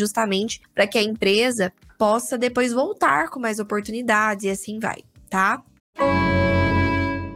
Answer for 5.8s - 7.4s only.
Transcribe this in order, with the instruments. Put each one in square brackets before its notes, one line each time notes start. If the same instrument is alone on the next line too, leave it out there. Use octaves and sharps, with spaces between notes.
[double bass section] F1 F#2 G#3 [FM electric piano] C#4 C#5 B5 [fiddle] E4